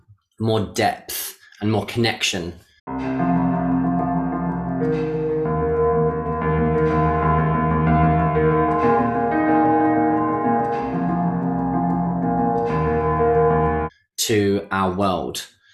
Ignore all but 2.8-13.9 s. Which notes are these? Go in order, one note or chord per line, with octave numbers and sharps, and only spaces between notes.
C2
C3
F3
C2
C3
C2
F3
F3
C2
F3
C2
C3
D#3
D#3
D#3
D#3
D#2
A#3
A#3
D#2
A#3
A#3
D#2
D#2
D#3
D#2
G#3
D#2
D#2
D#2
D#2
D#2
D#2
D#2
D#3
D#3
G#3
A#2
A#2
A#2
D#4
A#2
A#2
D#4
A#2
G#3
A#2
A#2
A#2
C2
F3
F3
C2
C2
C2
F3
F3
C2
A#2
A#2
A#3
D#2
A#3
D#3
A#3
D#3
D#2